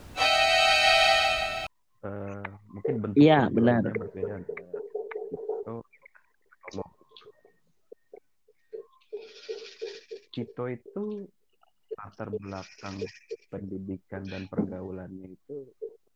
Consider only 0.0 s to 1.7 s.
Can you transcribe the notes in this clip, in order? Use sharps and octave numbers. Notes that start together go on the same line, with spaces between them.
D#5 E5 F#5 G5 E6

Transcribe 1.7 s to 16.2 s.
eh, mungkin bentuk Iya, benar. berbeda Cito Sutomo. Cito itu latar belakang pendidikan dan pergaulannya itu